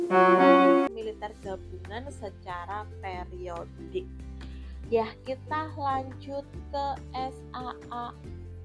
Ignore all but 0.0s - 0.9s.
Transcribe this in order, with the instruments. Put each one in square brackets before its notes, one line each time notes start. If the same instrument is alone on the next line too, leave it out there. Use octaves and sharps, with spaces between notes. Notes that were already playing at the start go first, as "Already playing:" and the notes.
Already playing: [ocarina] F4
[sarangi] F#3
C#4